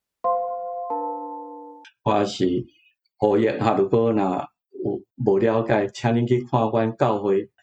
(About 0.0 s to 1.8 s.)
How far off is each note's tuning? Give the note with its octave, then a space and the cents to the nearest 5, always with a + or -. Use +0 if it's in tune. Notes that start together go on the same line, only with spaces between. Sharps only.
C5 -25 F5 +0 C6 +0
D4 +0 A#4 +45 A5 +0